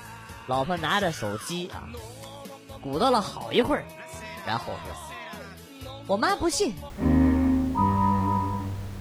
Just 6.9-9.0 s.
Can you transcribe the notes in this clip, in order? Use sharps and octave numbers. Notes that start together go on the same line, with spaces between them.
D#2 C4
G2 A#5 B5 D#6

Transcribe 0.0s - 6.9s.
老婆拿着手机啊，鼓捣了好一会儿，然后说：“我妈不信，